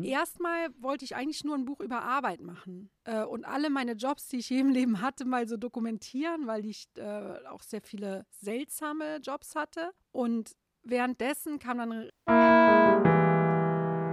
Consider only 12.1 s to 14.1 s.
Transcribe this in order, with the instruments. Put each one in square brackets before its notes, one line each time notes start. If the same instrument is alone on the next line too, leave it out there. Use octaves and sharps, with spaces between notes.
[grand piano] A#3 [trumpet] E4
[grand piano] A#3
G#3
G3
E3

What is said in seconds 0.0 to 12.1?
Erstmal wollte ich eigentlich nur ein Buch über Arbeit machen äh, und alle meine Jobs, die ich je im Leben hatte, mal so dokumentieren, weil ich äh, auch sehr viele seltsame Jobs hatte. Und währenddessen kam dann